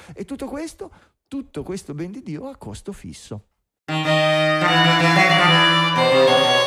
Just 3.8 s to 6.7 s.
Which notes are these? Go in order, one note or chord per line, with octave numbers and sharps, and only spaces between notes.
D#3
D#3 D#5
F3
E3 F#5
E3
E3 F5
F#3
F#3 D5
F3
E3
B2 C5
C3
B2 C#5
C3
B2